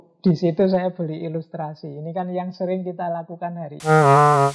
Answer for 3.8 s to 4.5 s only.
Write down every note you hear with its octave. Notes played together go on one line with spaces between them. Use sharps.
D#3
C#3
D3
C#3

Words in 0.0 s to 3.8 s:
di situ saya beli ilustrasi. Ini kan yang sering kita lakukan hari